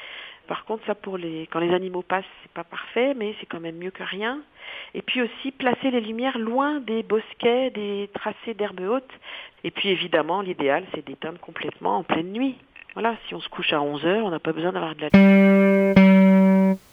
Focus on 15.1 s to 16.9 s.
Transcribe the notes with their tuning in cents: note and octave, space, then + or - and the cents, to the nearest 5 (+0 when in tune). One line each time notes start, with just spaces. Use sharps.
G3 -5
G3 -40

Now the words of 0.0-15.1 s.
Par contre, ça pour les quand les animaux passent, c'est pas parfait, mais c'est quand même mieux que rien. Et puis aussi placer les lumières loin des bosquets, des tracés d'herbe haute. Et puis évidemment, l'idéal, c'est d'éteindre complètement en pleine nuit. Voilà, si on se couche à 11 heures, on n'a pas besoin d'avoir de la